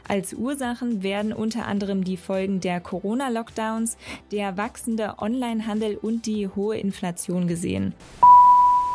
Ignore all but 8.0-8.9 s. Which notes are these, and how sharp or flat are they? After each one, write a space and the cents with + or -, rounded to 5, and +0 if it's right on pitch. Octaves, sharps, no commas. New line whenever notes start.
B5 -5